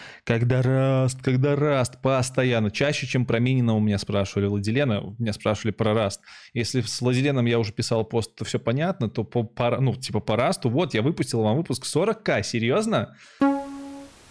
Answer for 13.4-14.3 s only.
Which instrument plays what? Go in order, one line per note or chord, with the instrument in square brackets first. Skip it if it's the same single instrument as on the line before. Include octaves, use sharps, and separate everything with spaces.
[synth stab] C#4